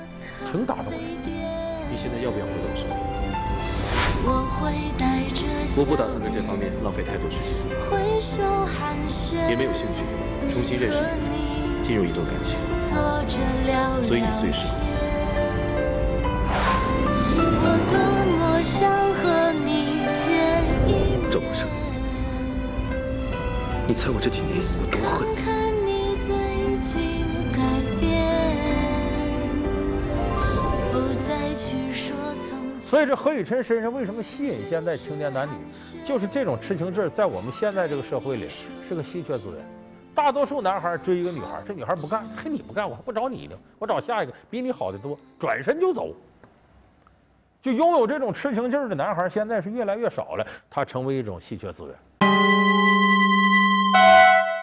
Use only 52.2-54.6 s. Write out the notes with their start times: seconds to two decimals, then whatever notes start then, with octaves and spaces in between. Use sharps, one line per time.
52.21 G3 G#3 G#4 C6 B6
53.94 E5 F#5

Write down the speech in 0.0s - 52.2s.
挺打动人。你现在要不要回到身边？我不打算在这方面浪费太多时间，也没有兴趣重新认识你。进入一段感情，所以你最适合。赵国生，你猜我这几年有多恨你？所以这何雨琛身上为什么吸引现在青年男女？就是这种痴情劲儿，在我们现在这个社会里是个稀缺资源。大多数男孩追一个女孩，这女孩不干，嘿，你不干，我还不找你呢，我找下一个比你好的多，转身就走。就拥有这种痴情劲儿的男孩，现在是越来越少了，他成为一种稀缺资源。